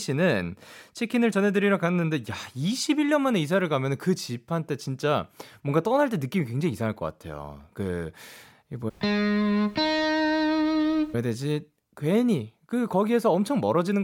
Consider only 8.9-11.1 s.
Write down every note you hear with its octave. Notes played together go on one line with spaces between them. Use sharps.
G#3
D#4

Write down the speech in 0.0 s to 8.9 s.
씨는 치킨을 전해드리러 갔는데, 야, 21년 만에 이사를 가면 그 집한테 진짜 뭔가 떠날 때 느낌이 굉장히 이상할 것 같아요. 그, 뭐